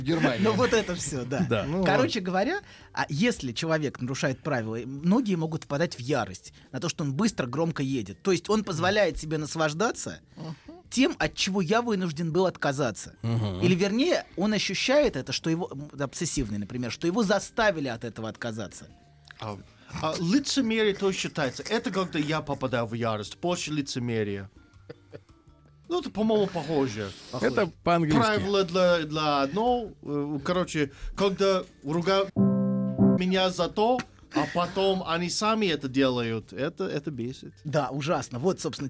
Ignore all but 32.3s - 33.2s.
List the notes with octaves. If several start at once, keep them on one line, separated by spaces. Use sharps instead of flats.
C3 G3 C4
C3 G3 C4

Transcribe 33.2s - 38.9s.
меня за то, а потом они сами это делают, это, это бесит. Да, ужасно. Вот, собственно,